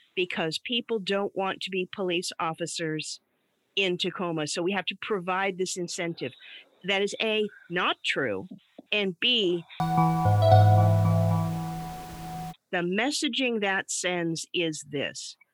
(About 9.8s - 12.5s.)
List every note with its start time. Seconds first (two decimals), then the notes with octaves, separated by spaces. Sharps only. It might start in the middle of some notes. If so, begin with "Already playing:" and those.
Already playing: E3 F#5
9.98 E3
10.25 G#2
10.42 E5
10.51 G#2 F#5
10.78 E3
11.05 E3
11.31 E3